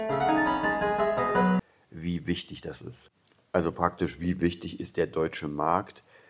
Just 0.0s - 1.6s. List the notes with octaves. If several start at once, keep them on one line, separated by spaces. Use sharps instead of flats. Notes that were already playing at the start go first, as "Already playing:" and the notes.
Already playing: A3
C#3 E5
F#5
D#4 G#5
A5
C#4 B5
G#3 A5
G#3 G#5
G#3 E5
B2 D#5
F#3 B4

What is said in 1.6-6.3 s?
wie wichtig das ist. Also praktisch, wie wichtig ist der deutsche Markt,